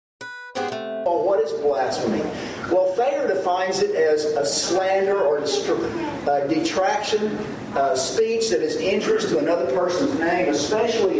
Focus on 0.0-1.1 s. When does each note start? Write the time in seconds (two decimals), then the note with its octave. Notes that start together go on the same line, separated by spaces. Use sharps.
0.21 B4
0.55 G#2 G#3 B3 G4 G#4 C5
0.68 C3 A3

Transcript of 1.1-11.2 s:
all, what is blasphemy? Well, Thayer defines it as a slander or uh, detraction, uh, speech that is injurious to another person's name, especially